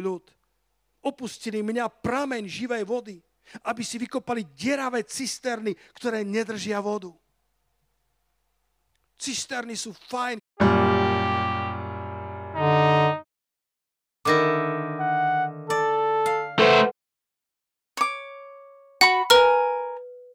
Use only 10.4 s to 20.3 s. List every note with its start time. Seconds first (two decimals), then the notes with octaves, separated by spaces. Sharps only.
10.60 F#2 A#2 G3 G4
12.56 D3 D#4
14.25 D3 D#3 E4 D6 A#6
15.00 F#5
15.70 A4 D5
16.26 F5
16.59 A3 A4 B4 C5 F#5
17.97 C#5 D6
19.01 F#4 F#5 B5
19.30 A#4 B4 G#5 F6